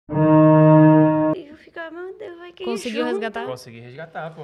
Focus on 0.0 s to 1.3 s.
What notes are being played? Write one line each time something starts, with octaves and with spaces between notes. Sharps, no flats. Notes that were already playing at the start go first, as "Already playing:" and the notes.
D#3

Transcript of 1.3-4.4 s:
E eu ficava, meu Deus, vai cair Conseguiu junto. resgatar? Consegui resgatar, pô.